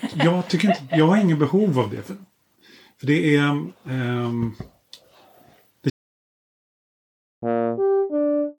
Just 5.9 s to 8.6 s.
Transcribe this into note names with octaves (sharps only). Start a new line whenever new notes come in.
A#2
G4
D4